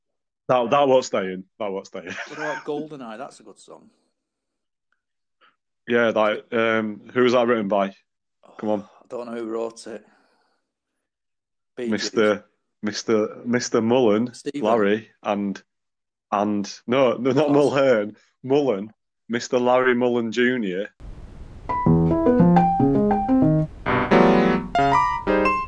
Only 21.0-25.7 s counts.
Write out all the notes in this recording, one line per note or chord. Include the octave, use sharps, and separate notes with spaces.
B5
E2
E4
B3
F3
G5
C#3
G#3
G5
C4
D#3
C2 G2 B2
E3 F#3 G3 A3 B3 F4
C#3 F5
A#5 B5 D6
G3 D#4 G#4 C5
C6 E7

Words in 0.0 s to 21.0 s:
that that won't stay in. That won't stay in. what about Goldeneye? That's a good song. Yeah, like um, who was that written by? Come on. I don't know who wrote it. Mister Mister Mister Mullen, Stephen. Larry, and and no, no, not Oh. Mulhern, Mullen, Mister Larry Mullen Junior.